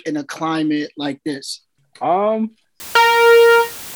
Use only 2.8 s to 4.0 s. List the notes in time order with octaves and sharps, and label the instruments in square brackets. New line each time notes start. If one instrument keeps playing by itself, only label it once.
[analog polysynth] A#4